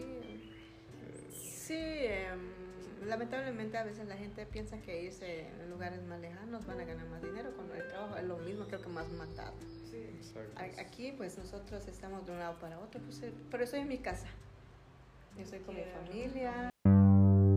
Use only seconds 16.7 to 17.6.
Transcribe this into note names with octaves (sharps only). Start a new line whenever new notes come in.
G2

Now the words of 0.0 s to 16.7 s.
eh, Sí, em, lamentablemente a veces la gente piensa que irse en lugares más lejanos van a ganar más dinero cuando el trabajo es lo mismo, creo que más matado. Sí. exacto. Aquí pues nosotros estamos de un lado para otro, pues, eh, pero estoy en mi casa. Yo estoy con mi familia.